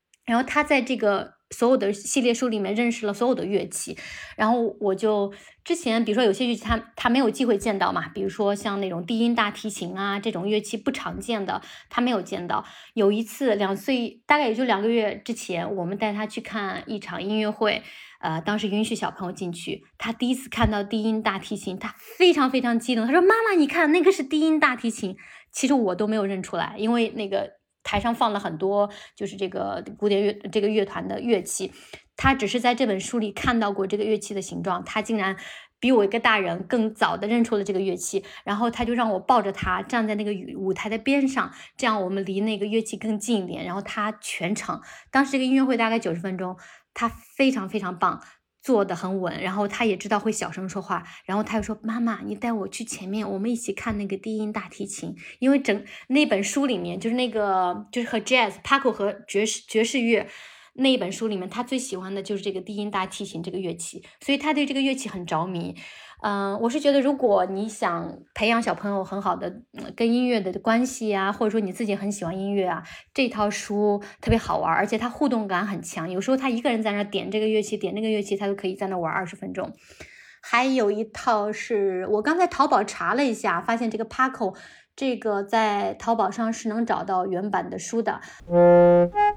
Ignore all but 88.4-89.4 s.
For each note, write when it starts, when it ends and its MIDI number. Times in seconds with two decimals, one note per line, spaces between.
88.50 89.03 53
89.15 89.29 68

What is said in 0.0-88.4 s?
然后他在这个。所有的系列书里面认识了所有的乐器，然后我就之前比如说有些乐器他他没有机会见到嘛，比如说像那种低音大提琴啊这种乐器不常见的，他没有见到。有一次两岁大概也就两个月之前，我们带他去看一场音乐会，呃，当时允许小朋友进去，他第一次看到低音大提琴，他非常非常激动，他说：“妈妈，你看那个是低音大提琴。”其实我都没有认出来，因为那个。台上放了很多，就是这个古典乐这个乐团的乐器，他只是在这本书里看到过这个乐器的形状，他竟然比我一个大人更早的认出了这个乐器，然后他就让我抱着他站在那个舞台的边上，这样我们离那个乐器更近一点，然后他全程，当时这个音乐会大概九十分钟，他非常非常棒。坐得很稳，然后他也知道会小声说话，然后他又说：“妈妈，你带我去前面，我们一起看那个低音大提琴。因为整那本书里面，就是那个就是和 jazz、Paco 和爵士爵士乐 那一本书里面，他最喜欢的就是这个低音大提琴这个乐器，所以他对这个乐器很着迷。”嗯，我是觉得，如果你想培养小朋友很好的跟音乐的关系啊，或者说你自己很喜欢音乐啊，这套书特别好玩，而且它互动感很强。有时候他一个人在那点这个乐器，点那个乐器，他都可以在那玩二十分钟。还有一套是我刚才淘宝查了一下，发现这个 Paco 这个在淘宝上是能找到原版的书的，